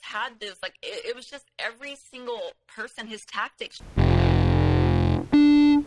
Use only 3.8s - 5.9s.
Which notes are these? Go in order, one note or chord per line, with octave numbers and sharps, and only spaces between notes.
F1
D4